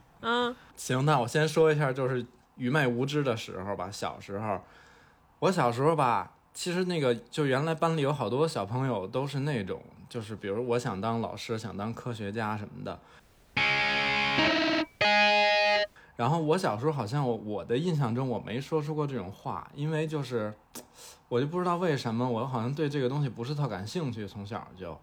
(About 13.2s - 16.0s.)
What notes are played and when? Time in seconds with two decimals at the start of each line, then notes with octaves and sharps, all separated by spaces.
13.57 G#3 C#4
14.39 D#4 E4
15.02 G#4 D#5 G#5